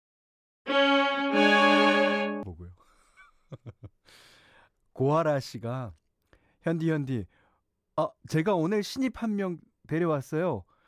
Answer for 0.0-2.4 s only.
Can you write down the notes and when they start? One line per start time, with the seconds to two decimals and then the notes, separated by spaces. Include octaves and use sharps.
0.67 C#4
1.32 G#3 D4 C#5 G#5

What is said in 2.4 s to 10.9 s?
보고요. 고아라 씨가 현디 현디 아 제가 오늘 신입 한명 데려왔어요.